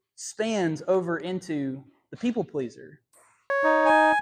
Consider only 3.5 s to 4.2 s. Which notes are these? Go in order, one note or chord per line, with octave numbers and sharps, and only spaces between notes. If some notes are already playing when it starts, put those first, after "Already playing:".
Already playing: C#5
D#4
G#5